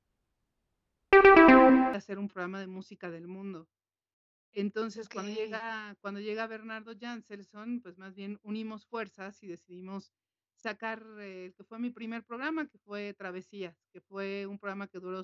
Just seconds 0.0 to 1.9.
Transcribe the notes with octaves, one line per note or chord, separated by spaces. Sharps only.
G4
G4
E4
C4